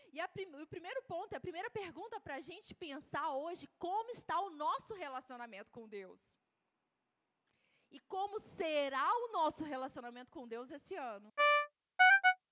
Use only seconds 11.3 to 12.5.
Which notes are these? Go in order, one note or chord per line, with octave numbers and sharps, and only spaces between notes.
D5
F#5
G5
F#5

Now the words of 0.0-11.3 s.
E prim o primeiro ponto, a primeira pergunta para a gente pensar hoje, como está o nosso relacionamento com Deus? E como será o nosso relacionamento com Deus esse ano?